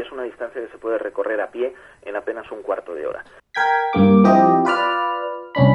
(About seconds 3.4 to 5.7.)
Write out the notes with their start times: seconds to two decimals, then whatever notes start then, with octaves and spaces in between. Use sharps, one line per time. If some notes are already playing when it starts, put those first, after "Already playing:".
3.54 A#4 G5 G#6 B6
3.93 G2 A#3 D6
4.24 F3 C4 E4 G4 D#5
4.65 F4 B4 D5 F6
5.55 C2 C#4 D4 B5